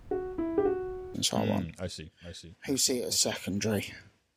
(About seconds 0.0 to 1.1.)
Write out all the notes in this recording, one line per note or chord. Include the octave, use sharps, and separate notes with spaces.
F#4
E4
G4
F#4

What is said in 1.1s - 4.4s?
and so on, Mm, I see. I see. who see it as secondary